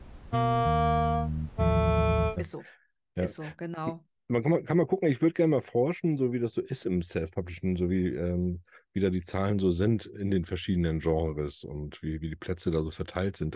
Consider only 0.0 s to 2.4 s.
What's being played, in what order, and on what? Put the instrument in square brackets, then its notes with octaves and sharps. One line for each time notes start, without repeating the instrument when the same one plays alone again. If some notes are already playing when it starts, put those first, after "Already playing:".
[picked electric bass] B2 [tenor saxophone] A#3
[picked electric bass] D#2
[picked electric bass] A1 D#2 F3 [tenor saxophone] A3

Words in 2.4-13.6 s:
Ist so. Ja. Ist so, genau. Man kann, mal, kann mal gucken, ich würde gerne mal forschen, so wie das so ist im Self-Publishing, so wie, ähm, wie da die Zahlen so sind in den verschiedenen Genres und wie, wie die Plätze da so verteilt sind.